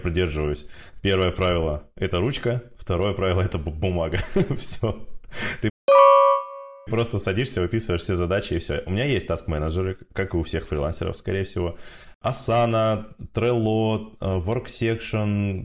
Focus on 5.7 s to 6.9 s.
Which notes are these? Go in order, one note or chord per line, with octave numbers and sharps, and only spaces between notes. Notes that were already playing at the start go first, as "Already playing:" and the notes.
C#5 B5 C#6 D6